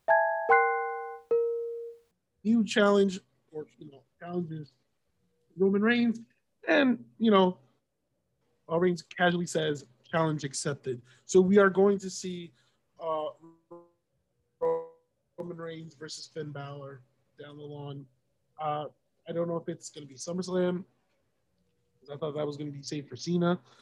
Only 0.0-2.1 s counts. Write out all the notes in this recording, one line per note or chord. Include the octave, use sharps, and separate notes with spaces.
E5 G#5 A5 G#6
A#4 G5 C6 F#6 C7
A#4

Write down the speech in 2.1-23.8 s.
new challenge, or you know, challenges Roman Reigns and, you know, Reigns casually says, challenge accepted. So we are going to see uh, Roman Reigns versus Finn Balor down the line. Uh, I don't know if it's going to be SummerSlam. I thought that was going to be safe for Cena,